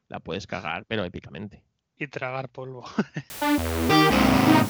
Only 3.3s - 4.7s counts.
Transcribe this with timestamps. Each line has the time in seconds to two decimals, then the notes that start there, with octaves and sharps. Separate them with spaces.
3.41 D4
3.58 E2
3.90 D#3 G4
4.10 C2 G#2 C3
4.48 D#4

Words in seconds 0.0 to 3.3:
la puedes cagar, pero épicamente. Y tragar polvo.